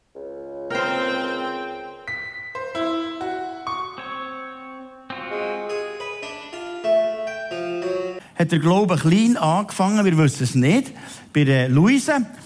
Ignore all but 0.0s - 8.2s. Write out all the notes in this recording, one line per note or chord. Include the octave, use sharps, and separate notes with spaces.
C#2
C4 A#4 C5 G5
B6
C5
E4
F#4
C#6
C4 C#5
C4 F4 F#4
G#3
G#4
B4
D4
F4
A3
G5
F3
F#3